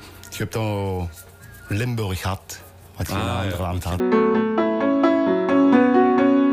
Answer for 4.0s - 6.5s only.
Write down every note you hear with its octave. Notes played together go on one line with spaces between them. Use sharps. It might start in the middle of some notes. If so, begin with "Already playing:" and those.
Already playing: F#3 B3
A3
A3
E4
C#4
E4
F#3
C#4
B3
F#4
C#4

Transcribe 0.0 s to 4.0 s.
Je hebt dan Limburg gehad. Wat je in een ander ja, land had.